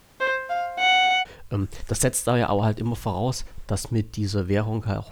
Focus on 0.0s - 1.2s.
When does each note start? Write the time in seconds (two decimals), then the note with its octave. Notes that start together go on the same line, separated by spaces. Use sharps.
0.20 C5
0.50 F5
0.79 F#5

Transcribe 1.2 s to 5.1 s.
Ähm, das setzt da ja aber halt immer voraus, dass mit dieser Währung halt auch